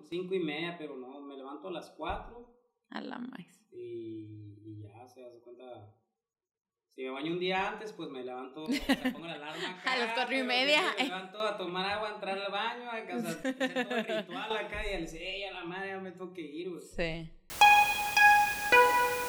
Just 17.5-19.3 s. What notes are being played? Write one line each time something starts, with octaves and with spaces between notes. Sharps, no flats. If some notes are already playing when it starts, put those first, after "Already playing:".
G#5
G#5
B4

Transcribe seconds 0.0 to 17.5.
5 y media, pero no, me levanto a las 4 A la más. y, y ya se hace cuenta. Si me baño un día antes, pues me levanto, sea, pongo la alarma acá, A las cuatro y media. Me levanto a tomar agua, entrar al baño, a casa, hacer todo el ritual acá y al decir, ey, a la madre, ya me tengo que ir, güey. Sí.